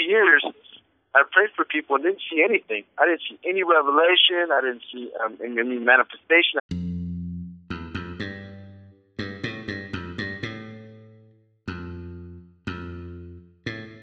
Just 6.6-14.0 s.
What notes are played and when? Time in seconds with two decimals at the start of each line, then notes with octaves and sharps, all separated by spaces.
6.71 F2
7.70 E2
7.95 F2
8.20 G2
9.19 G2
9.44 A2
9.68 G2
9.93 F2
10.18 G2
10.43 A2
11.68 F2
12.67 F2
13.66 A2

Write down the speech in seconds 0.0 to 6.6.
years, I prayed for people and didn't see anything. I didn't see any revelation. I didn't see um, any manifestation.